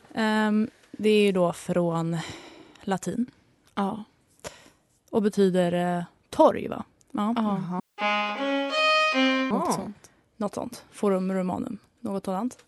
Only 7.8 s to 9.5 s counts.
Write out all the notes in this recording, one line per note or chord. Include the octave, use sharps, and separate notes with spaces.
G#3
C#4
D#5
C4